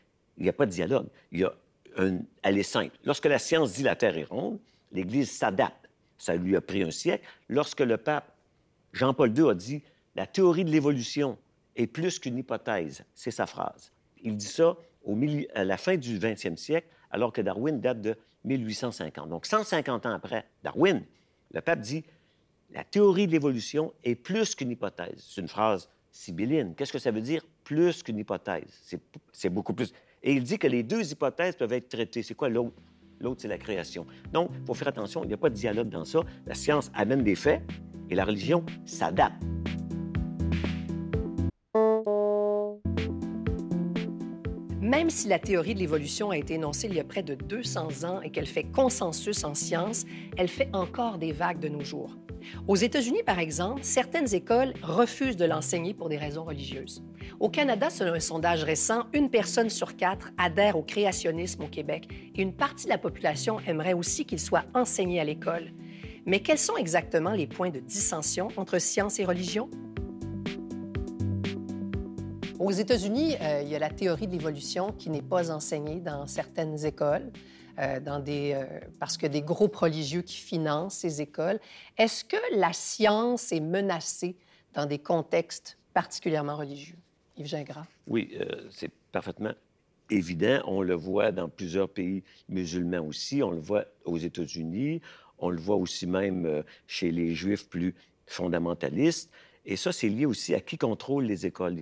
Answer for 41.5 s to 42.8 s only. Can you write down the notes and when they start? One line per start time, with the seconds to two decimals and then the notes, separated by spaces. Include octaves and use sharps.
41.74 A3
42.06 G#3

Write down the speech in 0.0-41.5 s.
Il n'y a pas de dialogue. Il y a un... Elle est simple. Lorsque la science dit la Terre est ronde, l'Église s'adapte. Ça lui a pris un siècle. Lorsque le pape Jean-Paul II a dit la théorie de l'évolution est plus qu'une hypothèse, c'est sa phrase. Il dit ça à la fin du 20e siècle, alors que Darwin date de 1850. Donc, 150 ans après Darwin, le pape dit la théorie de l'évolution est plus qu'une hypothèse. C'est une phrase sibylline. Qu'est-ce que ça veut dire plus qu'une hypothèse? C'est beaucoup plus. Et il dit que les deux hypothèses peuvent être traitées. C'est quoi l'autre? L'autre, c'est la création. Donc, il faut faire attention, il n'y a pas de dialogue dans ça. La science amène des faits et la religion s'adapte.